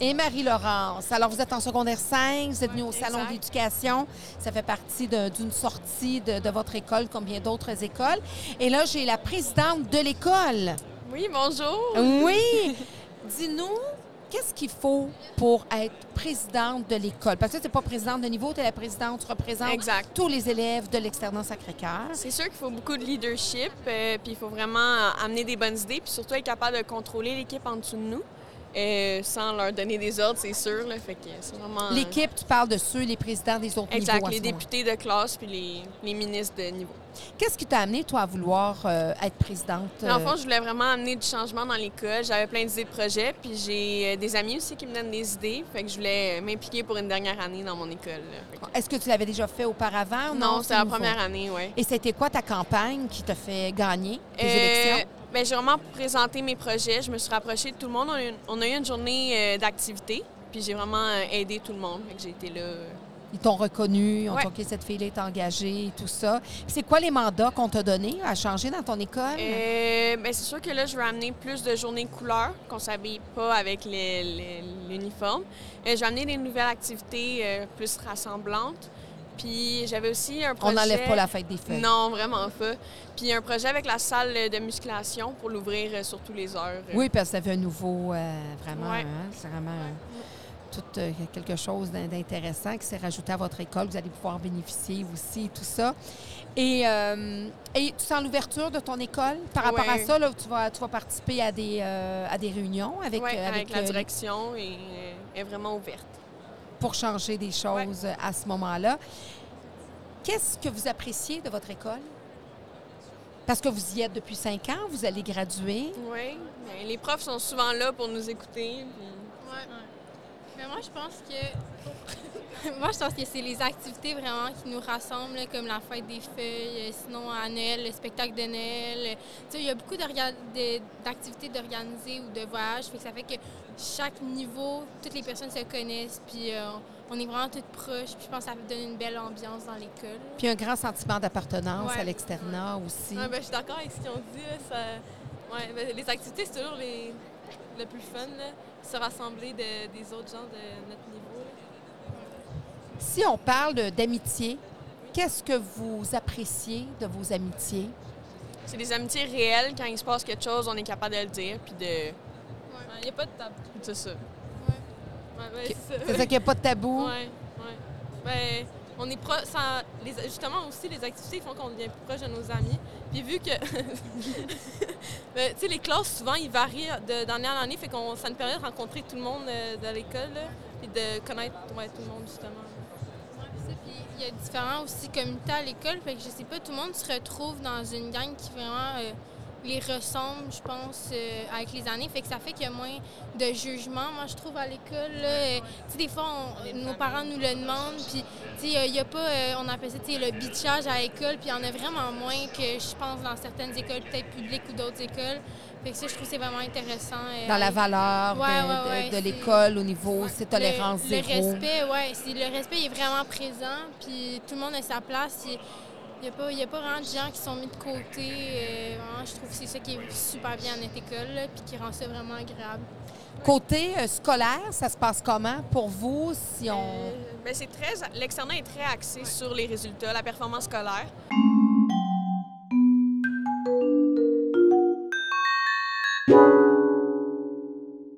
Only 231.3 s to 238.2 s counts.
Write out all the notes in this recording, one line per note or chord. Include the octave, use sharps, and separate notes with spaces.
G#3 A3 C4 C#4
F#3 G5
B3
G6
G#5
B4
D4
A#4
F4
F#5
G6
C#6
A#6
A6
G#6
C#4 D4 F#4 G#4 B4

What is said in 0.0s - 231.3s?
et Marie-Laurence. Alors, vous êtes en secondaire 5, vous êtes venus au Salon d'éducation. Ça fait partie d'une sortie de, de votre école, comme bien d'autres écoles. Et là, j'ai la présidente de l'école. Oui, bonjour. Oui! Dis-nous, qu'est-ce qu'il faut pour être présidente de l'école? Parce que tu n'es pas présidente de niveau, tu es la présidente, tu représentes Exact. tous les élèves de l'externat Sacré-Cœur. C'est sûr qu'il faut beaucoup de leadership, euh, puis il faut vraiment amener des bonnes idées, puis surtout être capable de contrôler l'équipe en dessous de nous, euh, sans leur donner des ordres, c'est sûr. Là, fait que c'est vraiment. euh, L'équipe, tu parles de ceux, les présidents des autres Exact, niveaux. à les moment. députés de classe puis les, les ministres de niveau. Qu'est-ce qui t'a amené, toi, à vouloir euh, être présidente? Dans le euh, fond, je voulais vraiment amener du changement dans l'école. J'avais plein d'idées de projets, puis j'ai des amis aussi qui me donnent des idées. Fait que je voulais m'impliquer pour une dernière année dans mon école. que- Est-ce que tu l'avais déjà fait auparavant? Non, c'est c'est la première année, oui. Et c'était quoi ta campagne qui t'a fait gagner Euh, élections? Ben, j'ai vraiment présenté mes projets. Je me suis rapprochée de tout le monde. On a eu, on a eu une journée euh, d'activité. Puis j'ai vraiment euh, aidé tout le monde. Fait que j'ai été là. euh. Ils t'ont reconnu, ils ont Ouais. dit, OK, cette fille-là est engagée et tout ça. Puis C'est quoi les mandats qu'on t'a donnés à changer dans ton école? Euh, ben, c'est sûr que là, je veux amener plus de journées couleurs, qu'on s'habille pas avec les- les- l'uniforme. Euh, je vais amener des nouvelles activités euh, plus rassemblantes. Puis j'avais aussi un On projet... n'enlève pas la fête des feuilles. Non, vraiment pas. Puis un projet avec la salle de musculation pour l'ouvrir euh, sur tous les heures. euh. Oui, parce que ça fait un nouveau, euh, vraiment, Ouais. hein, c'est vraiment tout euh, quelque chose d'in- d'intéressant qui s'est rajouté à votre école. Vous allez pouvoir bénéficier aussi, tout ça. Et, euh, et tu sens l'ouverture de ton école par rapport à ça? Là, tu, vas, tu vas participer à des, à des réunions avec, euh, avec, la direction et est vraiment ouverte. Pour changer des choses euh, à ce moment-là. Qu'est-ce que vous appréciez de votre école? Parce que vous y êtes depuis cinq ans, vous allez graduer. Oui, mais les profs sont souvent là pour nous écouter. puis- Ouais. Mais moi, je pense que. moi, je pense que c'est les activités vraiment qui nous rassemblent, comme la fête des feuilles, euh, sinon à Noël, le spectacle de Noël. Tu sais, il y a beaucoup d'activités d'organiser ou de voyages. Fait que ça fait que chaque niveau, toutes les personnes se connaissent, puis euh, on est vraiment toutes proches. Puis je pense que ça donne une belle ambiance dans l'école. Puis un grand sentiment d'appartenance Ouais. à l'externat aussi. Ouais, ben, je suis d'accord avec ce qu'ils ont dit. là, ça- ouais, ben, les activités, c'est toujours les... le plus fun. là. Se rassembler de- des autres gens de notre niveau. là. Si on parle d'amitié, qu'est-ce que vous appréciez de vos amitiés? c'est des amitiés réelles. Quand il se passe quelque chose, on est capable de le dire. Puis de. Il n'y a pas de tabou. C'est ça. Ouais, ouais, Ok. c'est ça. C'est ça qu'il n'y a pas de tabou. Ouais, ouais. Ben, on est pro- ça- les, justement aussi, les activités font qu'on devient plus proche de nos amis. Puis vu que, ben, tu sais, les classes, souvent, ils varient d'année en année, fait qu'on ça nous permet de rencontrer tout le monde euh, de l'école, puis de connaître ouais, tout le monde, justement. Ouais, puis ça, puis il y a différents aussi comités à l'école, fait que je sais pas, tout le monde se retrouve dans une gang qui vraiment euh, les ressemble, je pense, euh, avec les années, fait que ça fait qu'il y a moins de jugement, moi je trouve à l'école. là. Euh, tu sais, des fois, on- nos parents nous le demandent, puis tu sais, il y a pas, euh, on appelle ça, tu sais, le bitchage à l'école, puis il y en a vraiment moins que je pense dans certaines écoles, peut-être publiques ou d'autres écoles. Fait que ça, je trouve c'est vraiment intéressant. euh, Dans la valeur de- Ouais, ouais, de, ouais, de c'est- l'école au niveau, Ouais. c'est tolérance le, zéro. Le respect, oui. Le respect il est vraiment présent, puis tout le monde a sa place. Il n'y a, pas- il y a pas vraiment de gens qui sont mis de côté. euh, vraiment, je trouve que c'est ça qui est super bien en notre école, puis qui rend ça vraiment agréable. Côté euh, scolaire, ça se passe comment pour vous si on... Euh, ben, c'est très, l'externat est très axé sur les résultats, la performance scolaire.